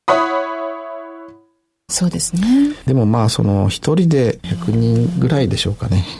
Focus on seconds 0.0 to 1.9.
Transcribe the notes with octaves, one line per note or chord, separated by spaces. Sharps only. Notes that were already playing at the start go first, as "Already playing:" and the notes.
E4 C#5 F#5 B5 D#6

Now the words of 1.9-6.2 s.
そうですね。でもまあ、その一人で100人ぐらいでしょうかね。